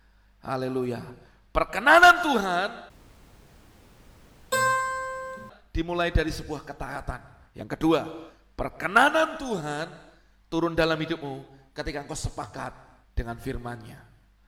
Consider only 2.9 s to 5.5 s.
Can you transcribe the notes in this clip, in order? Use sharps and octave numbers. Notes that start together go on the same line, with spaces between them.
C5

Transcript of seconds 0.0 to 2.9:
Haleluya. Perkenanan Tuhan